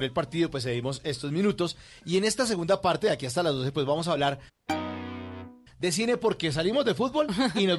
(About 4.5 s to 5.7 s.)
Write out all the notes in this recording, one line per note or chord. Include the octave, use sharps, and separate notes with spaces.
F#2 B3 D#4 G5 D7